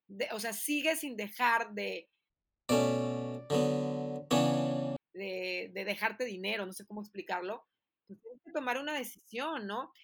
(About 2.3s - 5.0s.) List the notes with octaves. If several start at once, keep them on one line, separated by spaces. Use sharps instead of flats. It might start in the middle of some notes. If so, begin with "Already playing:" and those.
B2 A3 C#4 D5
D3 F#3 B3
C#3 E3 B3 D4 C#5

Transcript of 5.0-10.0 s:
de, dejarte dinero, no sé cómo explicarlo, pues tienes que tomar una decisión, ¿no?